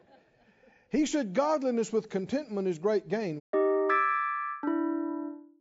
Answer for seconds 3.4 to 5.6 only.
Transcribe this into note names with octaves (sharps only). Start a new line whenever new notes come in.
D#4 G4 D#5
D6 E6 G#6 A6 B6 D7
D4 E4